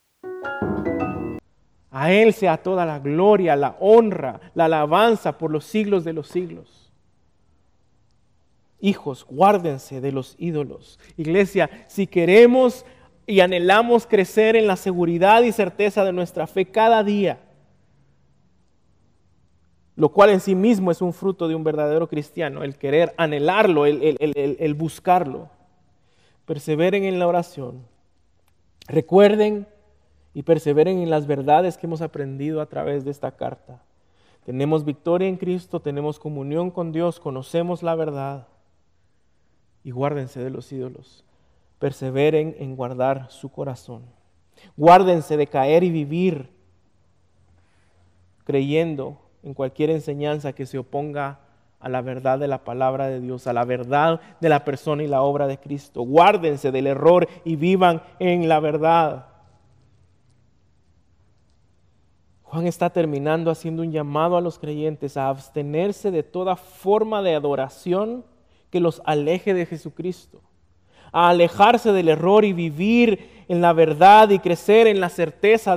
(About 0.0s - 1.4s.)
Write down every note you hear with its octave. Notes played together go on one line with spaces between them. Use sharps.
F#4
C#5 G#5 F6 G#6
D2 G2 A#2 D#3 G3 G#3
F#2 F#3 C#4 E4 B4 B6
B1 G2 D3 F#5 D#6 E7
D#2 A#2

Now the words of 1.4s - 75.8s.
a Él sea toda la gloria, la honra, la alabanza por los siglos de los siglos. Hijos, guárdense de los ídolos. Iglesia, si queremos y anhelamos crecer en la seguridad y certeza de nuestra fe cada día, lo cual en sí mismo es un fruto de un verdadero cristiano, el querer anhelarlo, el, buscarlo. Perseveren en la oración. Recuerden y perseveren en las verdades que hemos aprendido a través de esta carta. Tenemos victoria en Cristo, tenemos comunión con Dios, conocemos la verdad. Y guárdense de los ídolos. Perseveren en guardar su corazón. Guárdense de caer y vivir creyendo en cualquier enseñanza que se oponga a la verdad de la palabra de Dios, a la verdad de la persona y la obra de Cristo. Guárdense del error y vivan en la verdad. Juan está terminando haciendo un llamado a los creyentes a abstenerse de toda forma de adoración que los aleje de Jesucristo, a alejarse del error y vivir en la verdad y crecer en la certeza